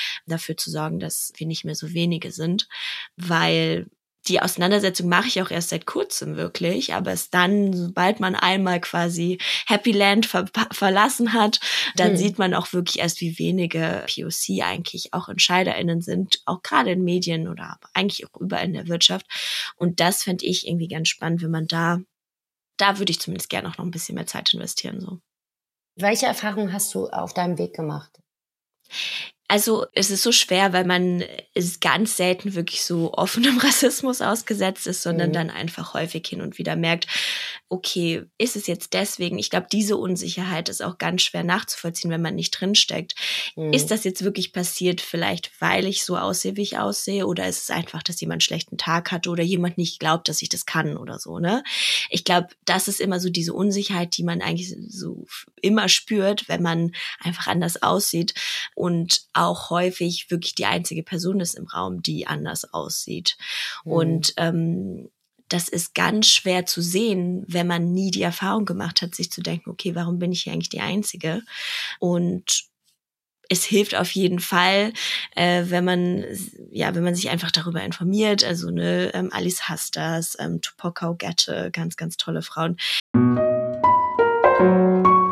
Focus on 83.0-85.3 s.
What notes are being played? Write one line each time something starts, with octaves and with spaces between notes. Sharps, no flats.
B2
D#5
B5
A#4
C5
F#3
C#6